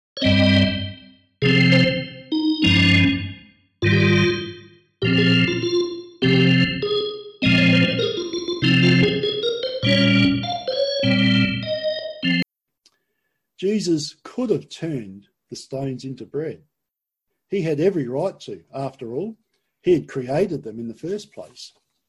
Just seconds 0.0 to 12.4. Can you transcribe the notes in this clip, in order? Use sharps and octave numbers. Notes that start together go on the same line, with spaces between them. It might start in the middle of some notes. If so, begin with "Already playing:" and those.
C#5
G2 G3 C4 D#5
C3 F3 C4 G#4
C5
D#4
G2 F3 G#3 C#4
G#2 D#3 G3 F4
G4
F4
A#2 F3 C4 G4
G#4
F4
F4
C3 F3 C4 G4
G#4
A#2 F3 G#3 C4 D#5
C#5
C5
C5
A#4
G#4
F4
F4
F4
C3 F3 C4 D#4
F4
G#4
G#4
A#4
C5
A#2 G3 C#4 C#5
F5
C5
C#5
A#2 G3 C4
D#5
F3 C4